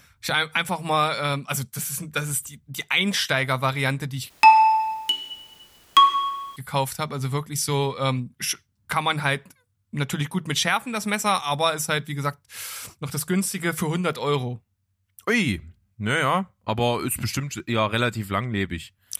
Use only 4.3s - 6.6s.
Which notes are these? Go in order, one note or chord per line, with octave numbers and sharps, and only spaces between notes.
A5
F#7
C#6